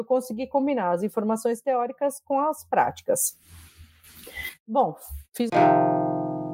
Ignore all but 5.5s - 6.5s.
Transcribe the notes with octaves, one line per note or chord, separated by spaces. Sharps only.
C3 D#3 F3